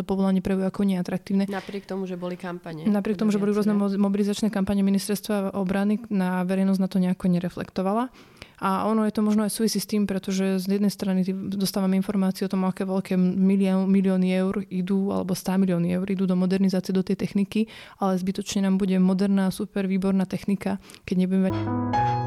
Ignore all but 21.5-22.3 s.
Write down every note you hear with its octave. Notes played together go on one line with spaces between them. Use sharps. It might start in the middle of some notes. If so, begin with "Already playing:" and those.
Already playing: G#2 E4
B3
B2 G#5